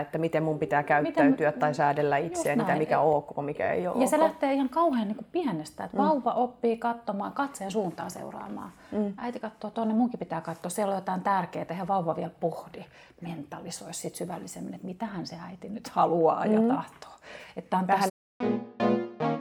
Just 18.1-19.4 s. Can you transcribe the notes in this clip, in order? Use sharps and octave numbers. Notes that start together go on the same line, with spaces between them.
A#2 G#3 B3
A#2 G#3 B3 F4
D#3 A#3 C#4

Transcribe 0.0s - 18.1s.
että miten mun pitää käyttäytyä Miten- tai säädellä itseäni näin. mikä on ok, mikä ei ole Ja ok. se lähtee ihan kauhean niin kuin pienestä, että mm. vauva oppii katsomaan, katseen suuntaan seuraamaan. Mm. Äiti katsoo tuonne, munkin pitää katsoa, siellä on jotain tärkeää, ja vauva vielä pohdi, mentalisoi sit syvällisemmin. että mitähän se äiti nyt haluaa mm. ja tahtoo. Että on Vähän